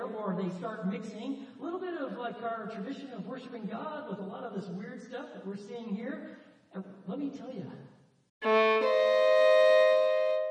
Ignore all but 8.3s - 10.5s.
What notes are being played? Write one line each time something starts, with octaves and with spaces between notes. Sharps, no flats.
A3
C5 D#5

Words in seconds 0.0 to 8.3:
or they start mixing a little bit of like our tradition of worshiping God with a lot of this weird stuff that we're seeing here, and let me tell you,